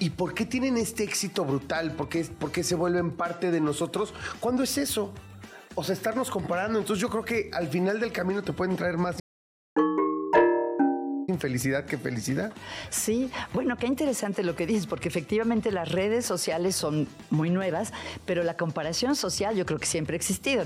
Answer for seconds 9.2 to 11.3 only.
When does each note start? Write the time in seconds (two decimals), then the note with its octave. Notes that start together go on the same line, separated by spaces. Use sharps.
9.76 D#4 A#4 C#6
9.98 G4
10.33 F4 A#4 D5 D#5 F#5 A#5
10.79 C#4